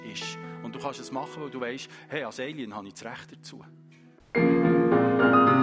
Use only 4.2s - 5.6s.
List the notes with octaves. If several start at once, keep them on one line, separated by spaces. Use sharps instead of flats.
C#3 F3 A#3 C7
C#3 F3 A#3
A#2 G#3 C4
A#2 G#3 C4 F6
D#6
C3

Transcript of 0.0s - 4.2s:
ist. Und du kannst es machen, weil du weißt, hey, als Alien habe ich das Recht dazu